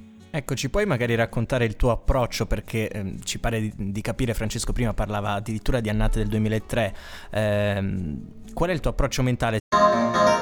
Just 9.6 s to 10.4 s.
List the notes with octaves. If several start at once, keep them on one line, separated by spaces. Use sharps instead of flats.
F3 G#3 C4
A#2
F3 G#3 C4
A#4